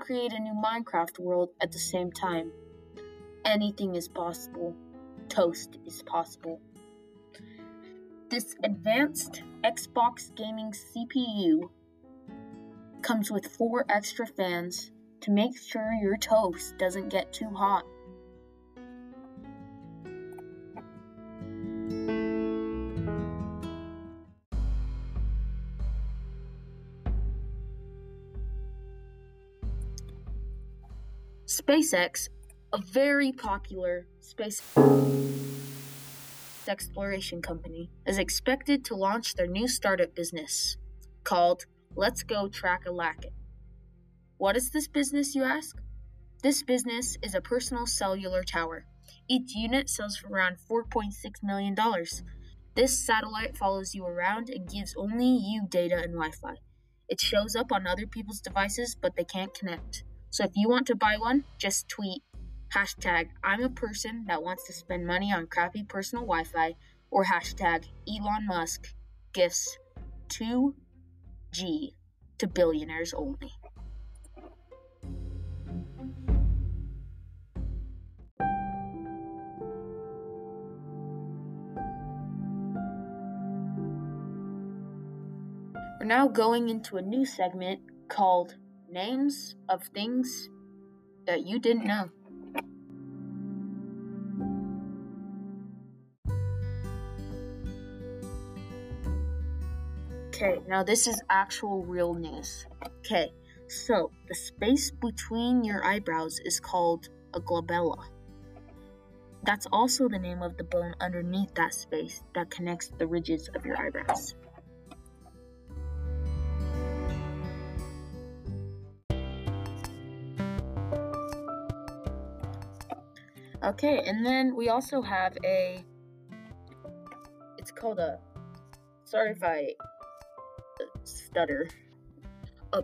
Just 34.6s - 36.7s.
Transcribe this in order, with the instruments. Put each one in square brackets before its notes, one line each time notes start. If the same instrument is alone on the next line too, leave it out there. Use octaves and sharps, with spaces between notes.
[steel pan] C#3 B3 C4 D#4 G#4 A4